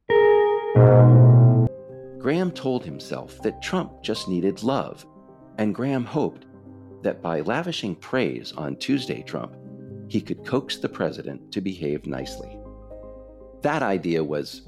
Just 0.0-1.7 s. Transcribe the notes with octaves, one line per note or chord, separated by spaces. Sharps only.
G#4 A#4
G#2 B2
A2